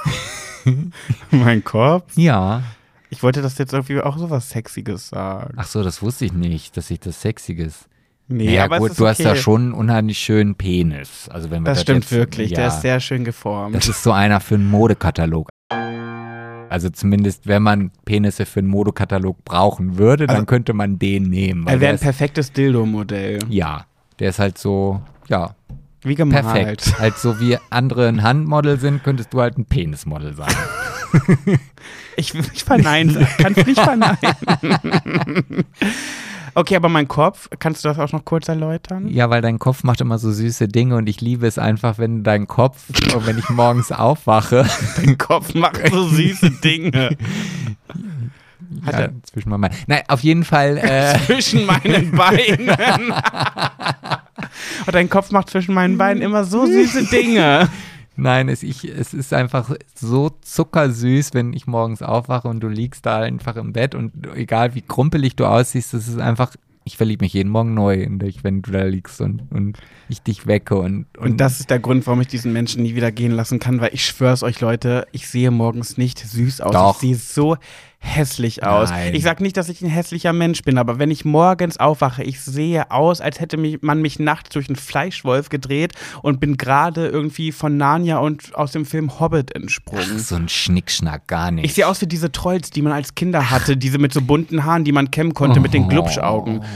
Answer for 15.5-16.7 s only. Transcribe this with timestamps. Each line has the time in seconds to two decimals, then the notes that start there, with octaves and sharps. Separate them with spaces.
15.71 A#2 G5 G#6 G7